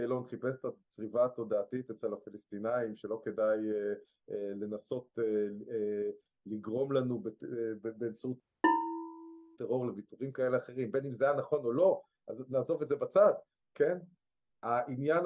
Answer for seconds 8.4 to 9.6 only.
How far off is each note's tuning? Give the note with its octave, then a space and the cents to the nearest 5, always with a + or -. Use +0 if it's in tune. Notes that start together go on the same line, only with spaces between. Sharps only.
E4 +0 B5 +0